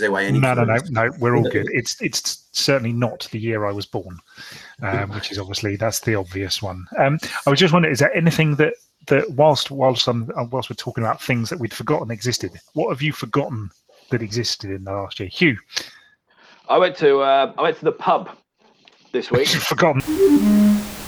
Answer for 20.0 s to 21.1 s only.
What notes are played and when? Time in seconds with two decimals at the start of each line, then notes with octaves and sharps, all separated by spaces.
20.07 D#4
20.17 G4
20.28 D4
20.38 G#3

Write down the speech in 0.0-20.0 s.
away any. No, no, no, no. We're all good. It's it's certainly not the year I was born, um, which is obviously that's the obvious one. Um, I was just wondering, is there anything that that whilst whilst um, whilst we're talking about things that we'd forgotten existed, what have you forgotten that existed in the last year? Hugh, I went to uh, I went to the pub this week. forgotten